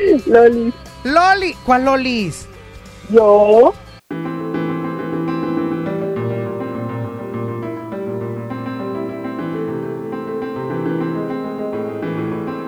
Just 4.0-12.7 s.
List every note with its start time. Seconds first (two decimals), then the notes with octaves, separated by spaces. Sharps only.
4.11 E3
4.25 C4
4.39 A3
4.54 E3
4.69 C4
4.84 C4
4.99 E3
5.13 E3
5.28 C4
5.43 E3
5.57 E3
5.71 E3
5.86 G3
6.01 G3
6.16 A#2
6.30 G3
6.46 A#2
6.60 C4
6.75 A#2
6.89 A#2
7.04 A#2
7.19 G3
7.34 A#2
7.48 A#2
7.62 E4
7.77 E4
7.92 G3
8.06 A#2
8.21 A#2
8.36 A#2
8.50 C4
8.66 C4
8.79 G3
8.95 E4
9.09 E4
9.24 C4
9.39 E3
9.53 A3
9.68 C3
9.82 A3
9.98 A3
10.12 C4
10.27 A3
10.42 C4
10.56 C3
10.70 E3
10.86 E3
11.00 C4
11.15 G#3
11.30 C4
11.44 G#3
11.58 G#3
11.73 A2
11.88 G#3
12.02 E3
12.17 A2
12.31 A2
12.47 C4